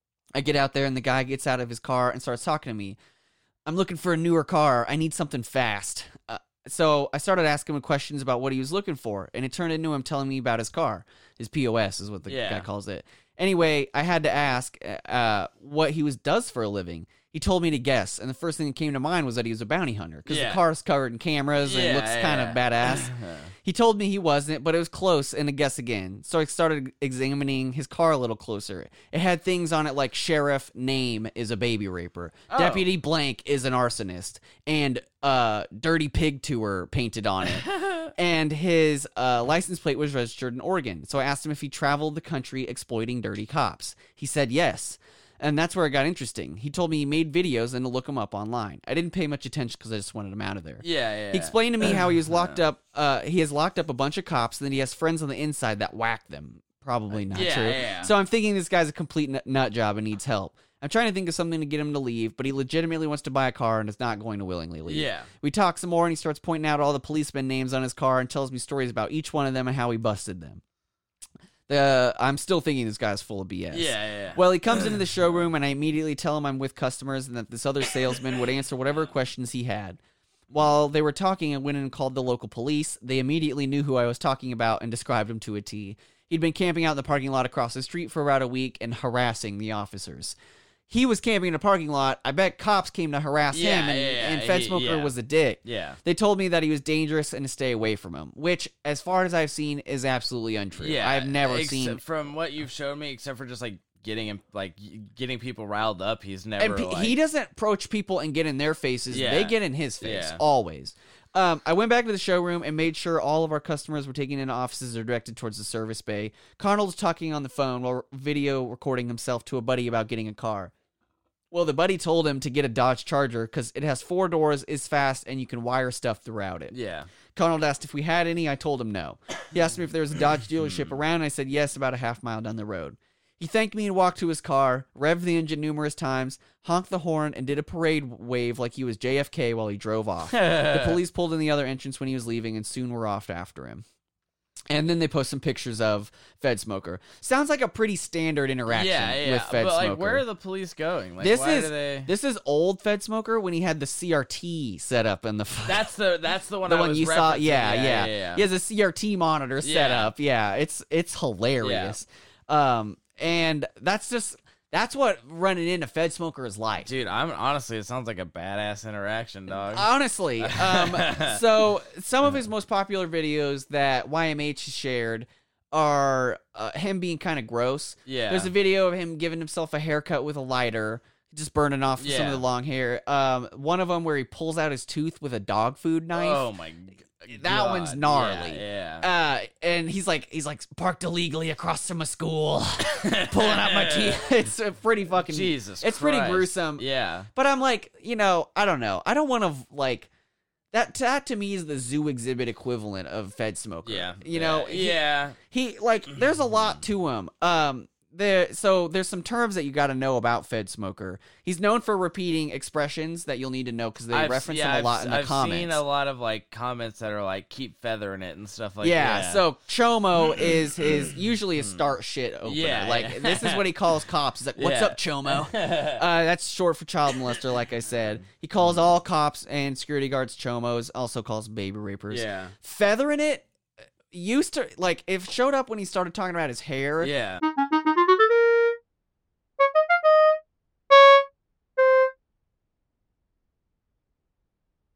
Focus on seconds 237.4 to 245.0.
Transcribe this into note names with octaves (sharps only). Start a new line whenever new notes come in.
D#4
C#4
D#4
D#4
F4
F#4
A4
A#4
C#5
D#5
F5
D#5
C#5
C5